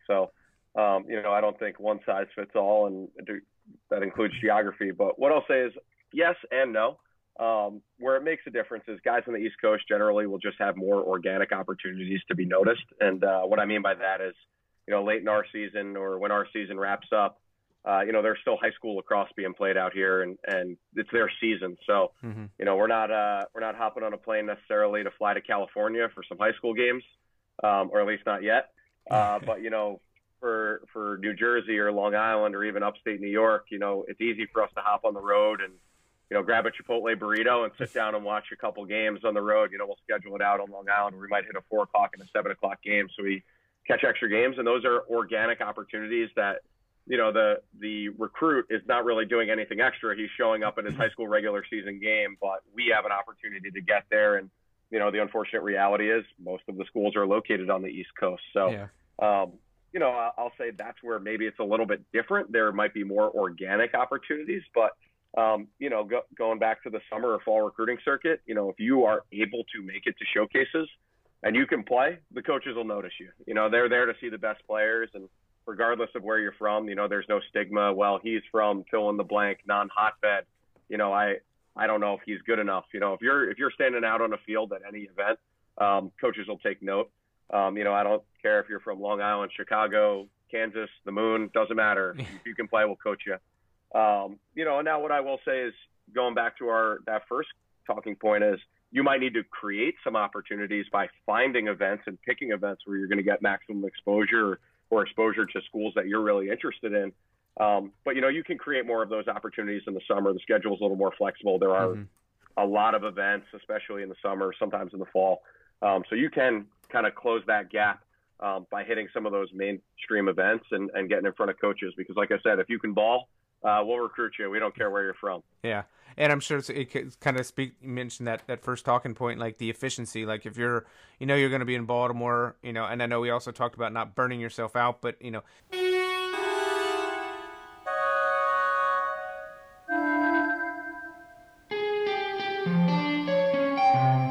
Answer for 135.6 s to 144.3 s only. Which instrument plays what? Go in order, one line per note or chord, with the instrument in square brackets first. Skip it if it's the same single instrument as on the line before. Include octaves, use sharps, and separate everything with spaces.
[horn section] F#4
E4 F4 G4 G#4 F#5 A5
[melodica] C#5 D#5 F#5
[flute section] D4 E4 F5 G6
[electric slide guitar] G#4
G4
G4
F3
D4
C#5
C#4
G5
C3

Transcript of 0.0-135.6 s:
So, um, you know, I don't think one size fits all, and that includes geography. But what I'll say is yes and no. Um, where it makes a difference is guys on the East Coast generally will just have more organic opportunities to be noticed. And uh, what I mean by that is, you know, late in our season or when our season wraps up, uh, you know, there's still high school lacrosse being played out here, and and it's their season. So, mm-hmm. you know, we're not uh, we're not hopping on a plane necessarily to fly to California for some high school games um, or at least not yet. Uh, but you know, for for New Jersey or Long Island or even upstate New York, you know, it's easy for us to hop on the road and you know grab a Chipotle burrito and sit down and watch a couple games on the road. You know, we'll schedule it out on Long Island. Where we might hit a four o'clock and a seven o'clock game, so we catch extra games, and those are organic opportunities that you know the the recruit is not really doing anything extra. He's showing up in his high school regular season game, but we have an opportunity to get there and you know, the unfortunate reality is most of the schools are located on the East Coast. So, yeah. um, you know, I'll say that's where maybe it's a little bit different. There might be more organic opportunities, but um, you know, go, going back to the summer or fall recruiting circuit, you know, if you are able to make it to showcases and you can play, the coaches will notice you. You know, they're there to see the best players, and regardless of where you're from, you know, there's no stigma. Well, he's from fill in the blank, non-hotbed. You know, I I don't know if he's good enough. You know, if you're if you're standing out on a field at any event, um, coaches will take note. Um, you know, I don't care if you're from Long Island, Chicago, Kansas, the Moon, doesn't matter. if you can play, we'll coach you. Um, you know, and now what I will say is going back to our that first talking point is you might need to create some opportunities by finding events and picking events where you're going to get maximum exposure or exposure to schools that you're really interested in. Um, but you know, you can create more of those opportunities in the summer. The schedule is a little more flexible. There are mm-hmm. a lot of events, especially in the summer, sometimes in the fall. Um, so you can kind of close that gap um, by hitting some of those mainstream events and, and getting in front of coaches. Because, like I said, if you can ball, uh, we'll recruit you. We don't care where you're from. Yeah, and I'm sure it's, it kind of speak. Mentioned that that first talking point, like the efficiency. Like if you're, you know, you're going to be in Baltimore, you know, and I know we also talked about not burning yourself out, but you know,